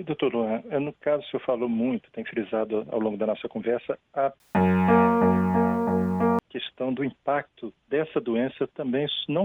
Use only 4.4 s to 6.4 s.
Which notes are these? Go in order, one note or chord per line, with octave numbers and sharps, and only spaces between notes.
F#2
A#3
F#2
A#3
F#2
A#3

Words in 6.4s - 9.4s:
questão do impacto dessa doença também, não